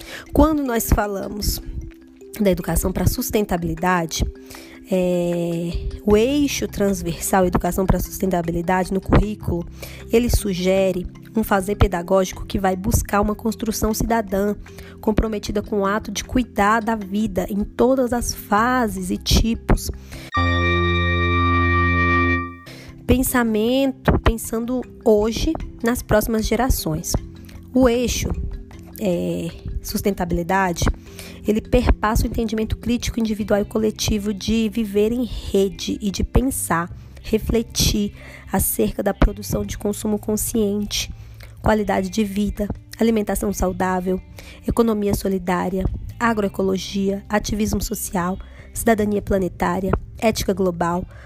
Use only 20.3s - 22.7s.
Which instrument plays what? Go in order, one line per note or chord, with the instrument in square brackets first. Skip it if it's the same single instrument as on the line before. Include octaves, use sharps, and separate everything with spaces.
[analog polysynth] F2 D6 A#6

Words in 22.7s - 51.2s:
Pensamento, pensando hoje nas próximas gerações. O eixo é, sustentabilidade, ele perpassa o entendimento crítico individual e coletivo de viver em rede e de pensar, refletir acerca da produção de consumo consciente, qualidade de vida, alimentação saudável, economia solidária, agroecologia, ativismo social, cidadania planetária, ética global,